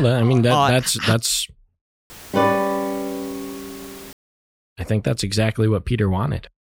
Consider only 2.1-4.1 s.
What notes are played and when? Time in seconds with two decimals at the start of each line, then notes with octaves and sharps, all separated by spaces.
2.34 G3 C#4 B4 D5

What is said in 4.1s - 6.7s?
I think that's exactly what Peter wanted.